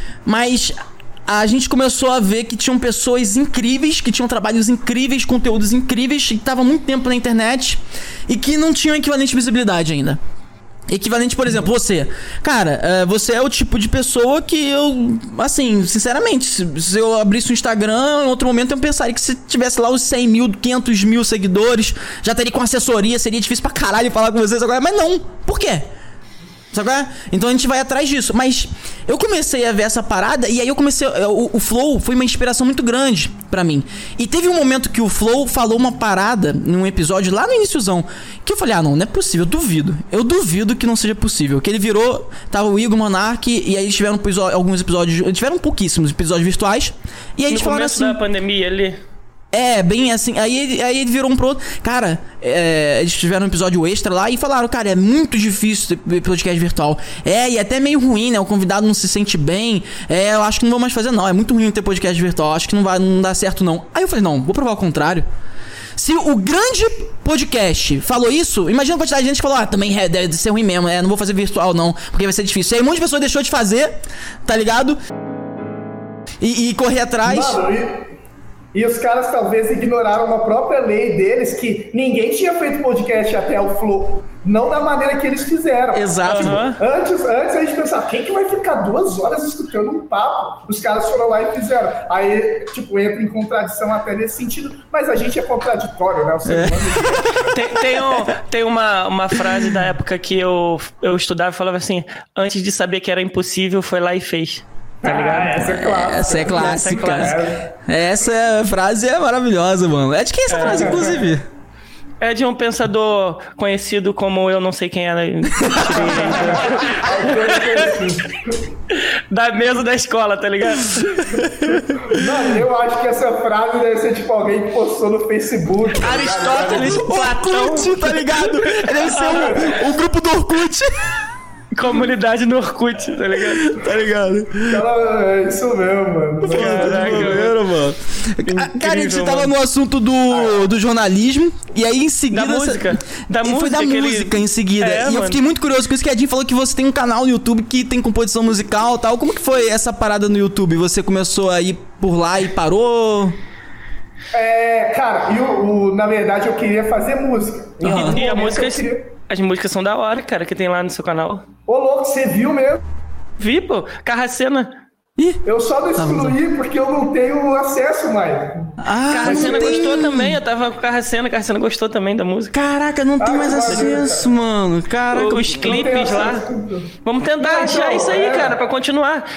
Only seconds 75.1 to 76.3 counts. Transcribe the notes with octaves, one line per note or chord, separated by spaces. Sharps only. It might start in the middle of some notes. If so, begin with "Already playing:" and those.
Already playing: A2 E3 G#3 C#4 D#4
B3 C#4
A2 E3 G#3